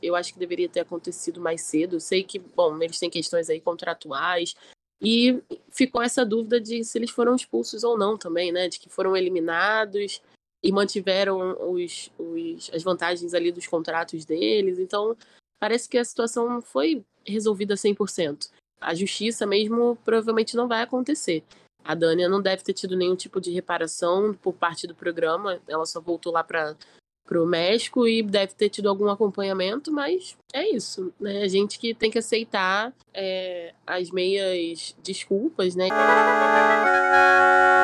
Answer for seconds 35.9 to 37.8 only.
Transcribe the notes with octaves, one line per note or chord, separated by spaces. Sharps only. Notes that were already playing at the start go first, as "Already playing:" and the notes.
Already playing: A3 D4 G#4
C#5
B4
A4
B4
C#5
D5
E5
C#4 F#4 F#5
G#5
F#5
G#5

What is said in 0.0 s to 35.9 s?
Eu acho que deveria ter acontecido mais cedo. Sei que, bom, eles têm questões aí contratuais. E ficou essa dúvida de se eles foram expulsos ou não também, né? De que foram eliminados e mantiveram os, os, as vantagens ali dos contratos deles. Então, parece que a situação não foi resolvida 100%. A justiça mesmo provavelmente não vai acontecer. A Dânia não deve ter tido nenhum tipo de reparação por parte do programa. Ela só voltou lá para pro México e deve ter tido algum acompanhamento, mas é isso, né? A gente que tem que aceitar é, as meias desculpas, né?